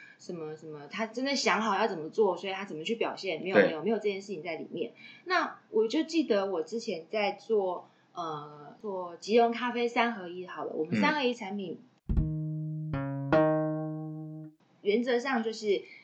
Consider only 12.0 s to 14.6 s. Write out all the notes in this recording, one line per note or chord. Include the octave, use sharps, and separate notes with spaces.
E3
D#3
C#3
D#3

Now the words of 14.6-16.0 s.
原则上就是